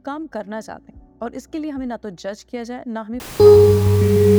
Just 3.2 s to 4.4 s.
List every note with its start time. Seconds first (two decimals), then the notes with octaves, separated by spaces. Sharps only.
3.40 G2 G#4
3.56 G2
3.70 G2
3.86 G2
4.01 G3
4.16 G3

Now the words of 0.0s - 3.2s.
काम करना चाहते हैं। और इसके लिए हमें ना तो जज किया जाए, ना हमें